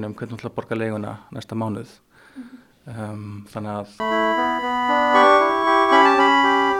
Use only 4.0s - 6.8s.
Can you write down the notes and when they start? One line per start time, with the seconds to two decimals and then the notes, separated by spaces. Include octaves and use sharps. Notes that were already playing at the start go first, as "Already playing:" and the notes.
Already playing: A3 B5
4.11 E4
4.37 B3
4.62 B3
4.88 D4
5.14 G4 C#6
5.40 E4
5.66 G4
5.92 C#4 B5
6.05 A5
6.17 C#4 B5
6.44 G4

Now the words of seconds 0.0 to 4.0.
um hvernig þú ætlar að borga leiguna næsta mánuð um, þannig að